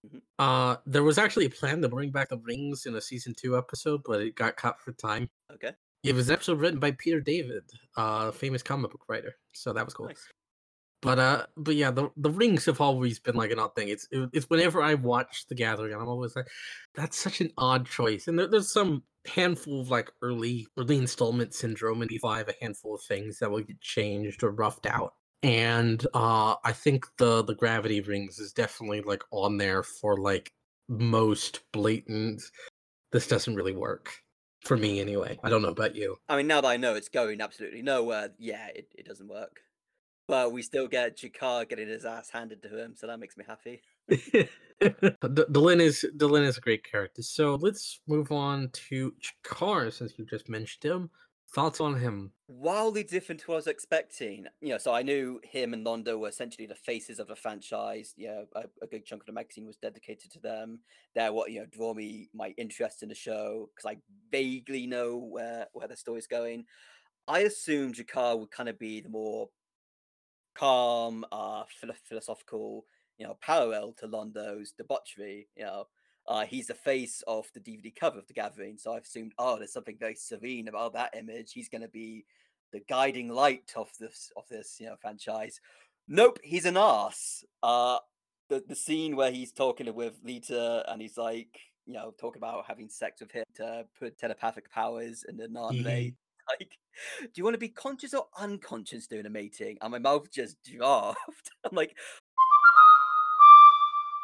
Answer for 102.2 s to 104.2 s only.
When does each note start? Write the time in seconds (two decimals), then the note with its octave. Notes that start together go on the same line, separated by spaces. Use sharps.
102.38 C6
102.51 D6
102.64 F6
102.76 D#6
103.39 D6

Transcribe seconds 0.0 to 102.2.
Mhm. Uh, there was actually a plan to bring back the rings in a season two episode, but it got cut for time. Okay. It was episode written by Peter David, uh, famous comic book writer. So that was cool. Nice. But uh, but yeah, the the rings have always been like an odd thing. It's it- it's whenever I watch The Gathering, I'm always like, that's such an odd choice. And there, there's some handful of like early early installment syndrome in B5, a handful of things that will get changed or roughed out. And uh, I think the the gravity rings is definitely like on there for like most blatant. This doesn't really work for me anyway. I don't know about you. I mean, now that I know it's going absolutely nowhere, yeah, it, it doesn't work. But we still get G'Kar getting his ass handed to him, so that makes me happy. Delenn is Delenn is a great character. So let's move on to G'Kar since you just mentioned him. Thoughts on him? Wildly different to what I was expecting. You know, so I knew him and Londo were essentially the faces of the franchise. Yeah, a, a good chunk of the magazine was dedicated to them. They're what you know draw me my interest in the show because I vaguely know where where the story's going. I assumed G'Kar would kind of be the more calm, uh, philo- philosophical, you know, parallel to Londo's debauchery. You know, uh, he's the face of the DVD cover of The Gathering, so I've assumed, oh, there's something very serene about that image. He's going to be the guiding light of this of this, you know, franchise. Nope, he's an ass. Uh, the the scene where he's talking with Lyta and he's like, you know, talking about having sex with him to put telepathic powers in the Narn Mhm. like, do you want to be conscious or unconscious during a meeting? And my mouth just dropped. I'm like,